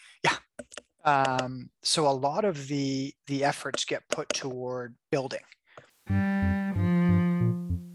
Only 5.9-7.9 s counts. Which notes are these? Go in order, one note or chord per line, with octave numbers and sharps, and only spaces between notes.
G2 G3
F2
G2 F3
G2
A#2
F2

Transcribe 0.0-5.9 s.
Yeah. Um, so a lot of the the efforts get put toward building.